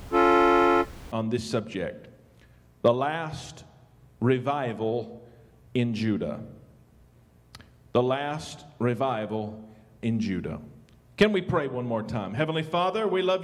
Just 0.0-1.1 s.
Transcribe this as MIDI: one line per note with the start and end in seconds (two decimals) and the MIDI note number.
0.13 0.81 61
0.13 0.81 65
0.13 0.81 69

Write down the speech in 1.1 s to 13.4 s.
on this subject the last revival in Judah. The last revival in Judah. Can we pray one more time? Heavenly Father, we love